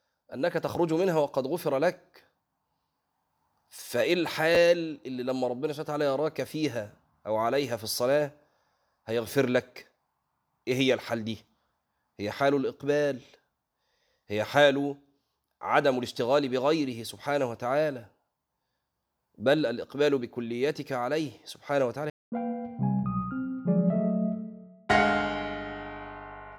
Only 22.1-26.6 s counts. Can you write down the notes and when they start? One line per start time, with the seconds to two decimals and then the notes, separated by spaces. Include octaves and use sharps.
22.32 A#3 B4 F5 G5
22.79 C3 G3 G#5
23.02 C2 B2 F#3 D#6
23.31 C4 F6
23.65 D3 F3 F#3 G#3 G#4 D5
23.90 F#3 A3 A4 D#5 E5
24.89 G1 G#3 F5 F#5 A#6 C#7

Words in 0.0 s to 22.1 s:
أنك تخرج منها وقد غفر لك. فإيه الحال اللي لما ربنا سبحانه وتعالى يراك فيها أو عليها في الصلاة هيغفر لك؟ إيه هي الحال دي؟ هي حال الإقبال. هي حال عدم الاشتغال بغيره سبحانه وتعالى. بل الإقبال بكليتك عليه سبحانه وتعالى.